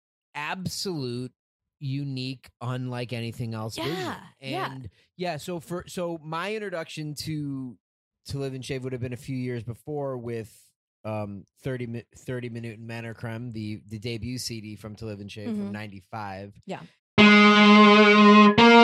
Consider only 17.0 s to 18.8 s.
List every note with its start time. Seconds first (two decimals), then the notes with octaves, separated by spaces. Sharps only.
17.19 G#3
18.58 A#3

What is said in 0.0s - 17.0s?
absolute unique unlike anything else Yeah, vision. yeah. and yeah so for so my introduction to to live and shave would have been a few years before with um 30 30 Minuten Männercreme the the debut cd from to live and shave from Mhm. 95 Yeah.